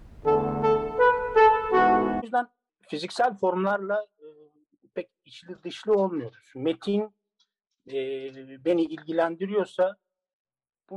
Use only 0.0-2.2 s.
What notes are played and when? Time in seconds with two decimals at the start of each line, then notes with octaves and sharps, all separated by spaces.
0.23 E2 D3 A3 A4
0.61 A4
0.99 B4
1.36 A4
1.72 G#2 E3 B3 F#4